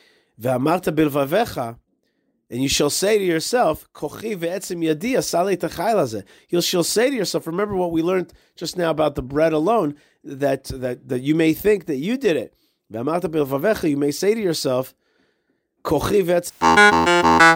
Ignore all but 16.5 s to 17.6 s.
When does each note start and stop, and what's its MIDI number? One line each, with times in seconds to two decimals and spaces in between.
16.63 16.74 40
16.76 16.90 56
16.91 17.03 40
17.06 17.18 53
17.23 17.36 40
17.40 17.50 52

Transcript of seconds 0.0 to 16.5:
Ve'amarta bilvavecha, and you shall say to yourself. You shall say to yourself, "Remember what we learned just now about the bread alone. That that that you may think that you did it." You may say to yourself.